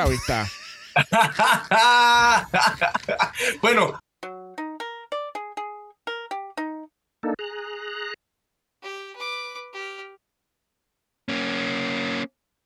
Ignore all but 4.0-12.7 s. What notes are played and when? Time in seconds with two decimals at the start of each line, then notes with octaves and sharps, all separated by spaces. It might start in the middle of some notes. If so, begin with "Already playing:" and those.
4.23 F#3
4.58 D#4
4.80 A#4
5.12 D5
5.35 G#4
5.57 G#4
6.07 A#4
6.31 G4
6.57 D#4
7.23 A#3 D4 D#4 A4
7.39 G#4 A#5 F#6
8.82 G4
9.16 B4 D6
9.73 G4 F6
11.29 A#3 C#4